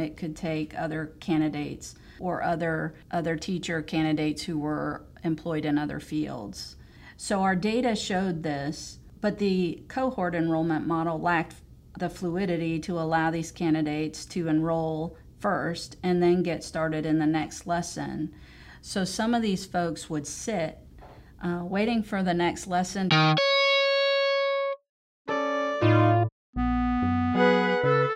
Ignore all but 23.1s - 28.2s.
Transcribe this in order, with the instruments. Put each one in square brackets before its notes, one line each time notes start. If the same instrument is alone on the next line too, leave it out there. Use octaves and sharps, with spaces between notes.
[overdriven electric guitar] D#3
C#5
[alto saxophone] C#4 [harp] A4 [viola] D5
[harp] A2 E7 [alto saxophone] D#4 [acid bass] F4
[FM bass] A#1 [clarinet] B3
[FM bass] F#2
[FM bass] F#3 [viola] G#4 F#5 [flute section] B4
[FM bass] C#3 [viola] A4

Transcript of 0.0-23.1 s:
it could take other candidates or other other teacher candidates who were employed in other fields. So our data showed this, but the cohort enrollment model lacked the fluidity to allow these candidates to enroll first and then get started in the next lesson. So some of these folks would sit uh, waiting for the next lesson